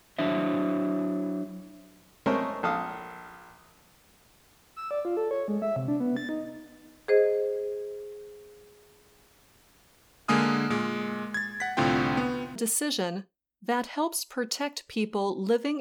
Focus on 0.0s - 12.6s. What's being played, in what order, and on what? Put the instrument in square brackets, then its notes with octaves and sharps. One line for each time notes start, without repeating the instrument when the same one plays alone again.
[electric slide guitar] F#3 D4 E4 C5 E5
[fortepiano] G#3 A3 A#4 C5 C#5
A#1 A4 F5 D#6
[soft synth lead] E6
D5
F4
A4
C#5
G#3
E5
C3
D4
B3
A6
D#4
[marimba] G#4 C5 D#5
[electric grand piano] D3 G#3 A#3 G#5 D#6 F6
A#2 G#3
G#6 A6
F#5 B6
C2 A2 D3 C4 F4 G5
B3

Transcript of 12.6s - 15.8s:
decision that helps protect people living